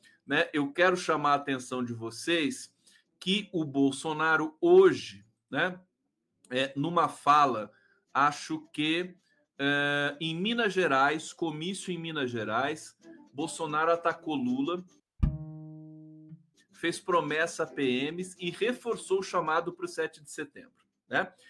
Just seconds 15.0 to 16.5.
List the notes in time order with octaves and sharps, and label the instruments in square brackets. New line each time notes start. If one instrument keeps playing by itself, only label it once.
[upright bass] D#3